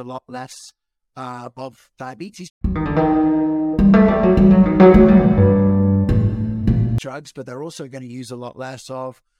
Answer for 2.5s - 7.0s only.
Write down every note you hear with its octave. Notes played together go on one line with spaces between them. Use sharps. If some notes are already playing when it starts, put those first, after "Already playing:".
F#3
D#3
D3
D#3
G3
A3
G3
F#3
G3
F#3
D#3
F#3
A3
G3
A#2
G2
A2
A#2